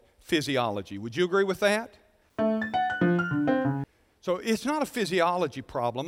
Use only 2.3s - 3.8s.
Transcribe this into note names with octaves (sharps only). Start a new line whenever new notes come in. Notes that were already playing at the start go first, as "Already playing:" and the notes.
A3
A6
F#5
F#6
F3
F6
D3
C4
C#3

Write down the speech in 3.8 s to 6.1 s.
So it's not a physiology problem.